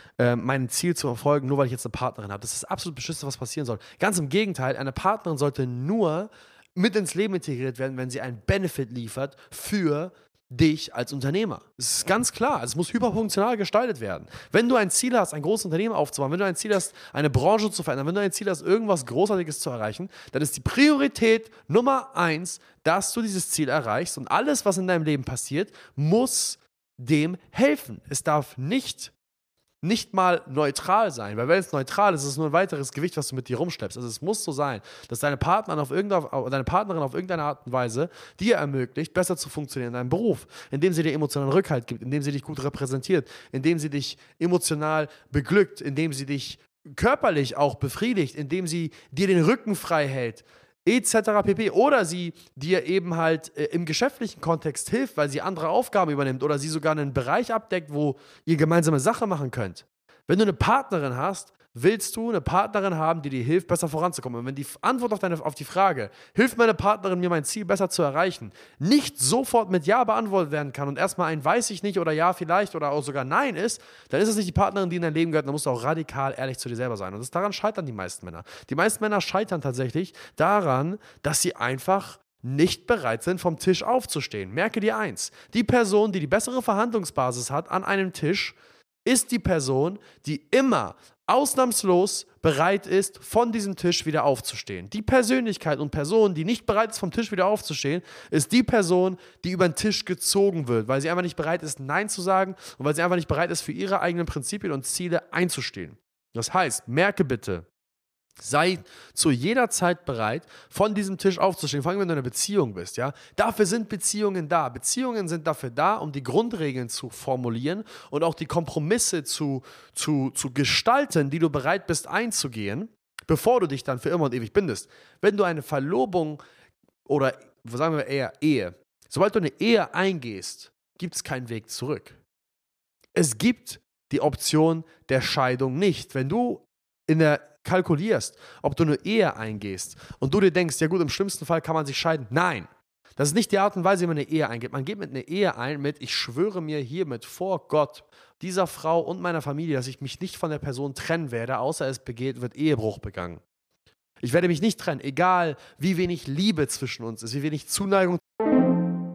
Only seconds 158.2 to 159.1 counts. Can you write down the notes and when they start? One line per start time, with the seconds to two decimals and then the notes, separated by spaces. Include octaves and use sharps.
158.40 A3
158.46 D#4
158.52 C4
158.58 F3